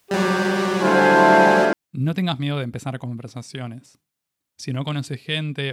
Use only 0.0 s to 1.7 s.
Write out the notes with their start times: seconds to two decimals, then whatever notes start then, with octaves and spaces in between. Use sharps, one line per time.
0.11 F#3 G3 G4
0.81 D3 A3 E4 C5 F5 G#5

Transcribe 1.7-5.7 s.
no tengas miedo de empezar conversaciones. Si no conoces gente